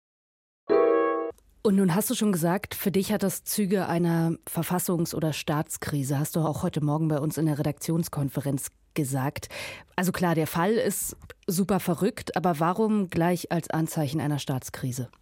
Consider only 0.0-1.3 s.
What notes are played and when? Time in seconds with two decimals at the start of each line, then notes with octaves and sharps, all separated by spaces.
0.70 E4 G4 G#4 A#4 B4 C#5